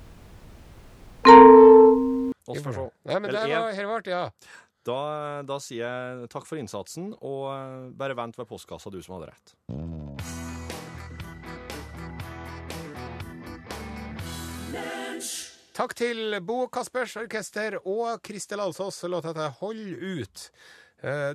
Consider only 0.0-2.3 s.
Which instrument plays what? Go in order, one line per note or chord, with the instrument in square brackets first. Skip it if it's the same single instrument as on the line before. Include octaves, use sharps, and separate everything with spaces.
[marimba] C4 A#4 A#5 [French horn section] A4